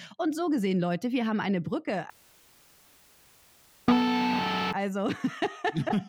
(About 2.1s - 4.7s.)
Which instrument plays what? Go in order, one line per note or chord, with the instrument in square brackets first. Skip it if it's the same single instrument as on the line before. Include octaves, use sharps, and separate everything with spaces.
[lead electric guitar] F#2 A4 [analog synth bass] B3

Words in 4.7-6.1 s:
Also,